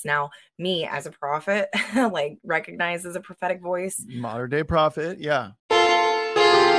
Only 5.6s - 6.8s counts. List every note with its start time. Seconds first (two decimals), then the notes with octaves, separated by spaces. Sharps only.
5.71 F4 A4
6.36 F4 G#4
6.53 G4